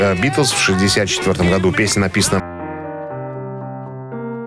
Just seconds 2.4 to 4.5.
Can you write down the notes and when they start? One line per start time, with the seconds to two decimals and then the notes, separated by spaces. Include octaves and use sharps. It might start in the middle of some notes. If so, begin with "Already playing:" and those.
Already playing: F2
2.59 D#3
2.84 D4
3.10 C3
3.36 G3
3.61 C3
3.86 C3
4.12 A#3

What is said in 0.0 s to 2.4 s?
э, Битлз в 64 году. Песня написана